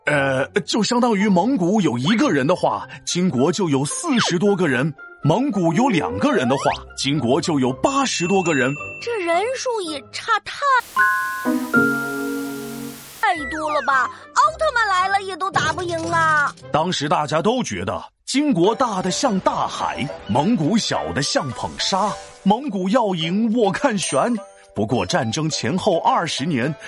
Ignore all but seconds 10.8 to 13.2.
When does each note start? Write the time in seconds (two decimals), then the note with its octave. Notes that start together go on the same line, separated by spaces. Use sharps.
10.96 C6 F#6 G#6
11.45 B3 C4 D#4
11.74 C#3 A#3 F6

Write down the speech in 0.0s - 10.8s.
呃，就相当于蒙古有一个人的话，金国就有四十多个人；蒙古有两个人的话，金国就有八十多个人。这人数也差太